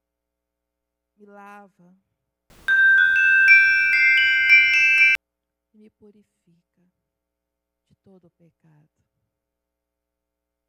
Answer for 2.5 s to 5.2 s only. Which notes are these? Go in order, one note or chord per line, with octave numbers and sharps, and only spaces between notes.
G6
F#6
E7
D7
C7
F#7
D7
E7
D7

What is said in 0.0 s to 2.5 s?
me lava